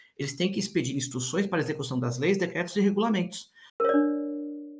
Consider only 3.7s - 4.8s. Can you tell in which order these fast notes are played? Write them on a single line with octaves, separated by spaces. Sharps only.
A#4 C#5 D5 D4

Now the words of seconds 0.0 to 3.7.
Eles têm que expedir instruções para a execução das leis, decretos e regulamentos,